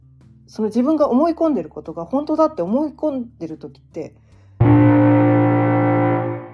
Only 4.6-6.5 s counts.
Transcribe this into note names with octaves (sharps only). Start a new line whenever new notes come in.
A#2 D4